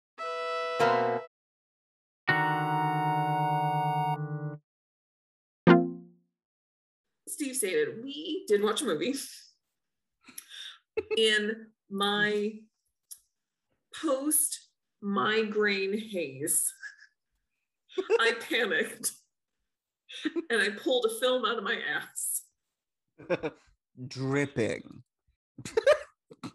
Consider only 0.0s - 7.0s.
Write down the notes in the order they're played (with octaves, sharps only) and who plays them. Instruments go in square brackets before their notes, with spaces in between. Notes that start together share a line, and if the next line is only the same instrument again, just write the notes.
[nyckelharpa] B4 E5
[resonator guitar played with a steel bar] B2 A#3 C4
[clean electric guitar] D3 D#3 F#4 [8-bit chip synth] F#5 A#5
[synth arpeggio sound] F3 A#3 C4 F4